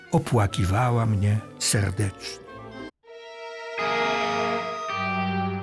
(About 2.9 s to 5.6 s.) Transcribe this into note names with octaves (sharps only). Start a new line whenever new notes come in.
A#4 E5
A#3 G#4 D#6
G2 F#3 G4